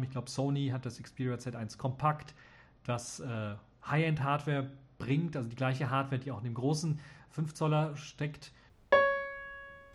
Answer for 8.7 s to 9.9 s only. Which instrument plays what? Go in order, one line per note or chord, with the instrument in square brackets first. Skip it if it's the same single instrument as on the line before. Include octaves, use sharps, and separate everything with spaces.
[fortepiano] C#5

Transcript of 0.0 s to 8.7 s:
Ich glaube, Sony hat das Xperia Z1 Kompakt, das äh, High-End-Hardware bringt, also die gleiche Hardware, die auch in dem großen 5 Zoller steckt,